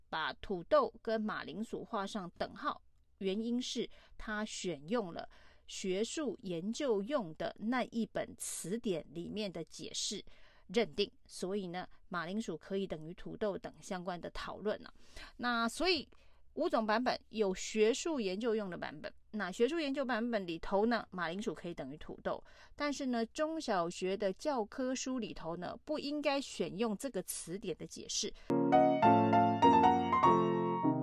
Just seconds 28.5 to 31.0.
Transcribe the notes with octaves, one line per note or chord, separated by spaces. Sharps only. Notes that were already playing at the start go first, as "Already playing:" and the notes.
Already playing: C#3 F3 A#3 C#4
D#5 F#5
A2 F3 A3 C#4 F5 A5
F5 A5
F#2 F3 A#3 A#5
A5
F#5 A#5
C6
C3 F3 A3 A#5 C#6
C3 D#3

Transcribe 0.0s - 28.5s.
把土豆跟马铃薯画上等号，原因是他选用了学术研究用的那一本词典里面的解释，认定，所以呢，马铃薯可以等于土豆等相关的讨论了。那所以五种版本，有学术研究用的版本。那学术研究版本里头呢，马铃薯可以等于土豆，但是呢，中小学的教科书里头呢，不应该选用这个词典的解释，